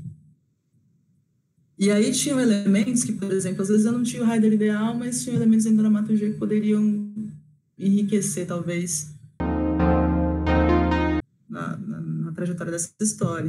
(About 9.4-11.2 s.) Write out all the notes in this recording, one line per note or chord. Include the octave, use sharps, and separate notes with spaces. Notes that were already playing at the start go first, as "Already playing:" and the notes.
Already playing: D#2 D3 F3 C4 D#4
D#2 D3 F3 C4
D#2 D3 F3 C4 D#4
F4
D#4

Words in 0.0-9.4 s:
E aí tinham elementos que, por exemplo, às vezes eu não tinha o rider ideal, mas tinha elementos em dramaturgia que poderiam enriquecer, talvez,